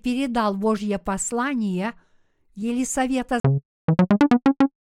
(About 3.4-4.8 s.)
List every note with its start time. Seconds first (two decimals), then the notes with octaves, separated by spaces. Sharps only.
3.44 C#3
3.88 E3
3.99 F#3
4.11 G#3
4.21 D4
4.31 B3
4.46 C#4
4.60 C#4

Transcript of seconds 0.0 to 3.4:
передал Божье послание, Елисавета